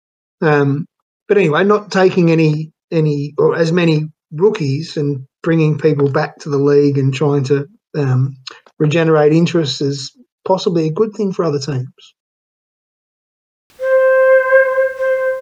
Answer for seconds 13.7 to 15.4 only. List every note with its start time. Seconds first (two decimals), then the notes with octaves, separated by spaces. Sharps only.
13.80 C5
14.97 C5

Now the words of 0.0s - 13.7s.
Um, but anyway, not taking any any or as many rookies and bringing people back to the league and trying to um, regenerate interest is possibly a good thing for other teams.